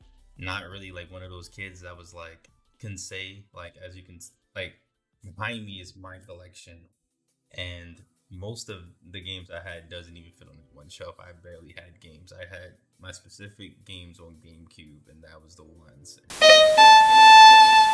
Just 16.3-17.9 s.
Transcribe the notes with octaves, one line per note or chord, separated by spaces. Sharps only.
D#5
A5
A5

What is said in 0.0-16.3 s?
not really like one of those kids that was like can say like as you can like behind me is my collection, and most of the games I had doesn't even fit on one shelf. I barely had games. I had my specific games on GameCube, and that was the ones.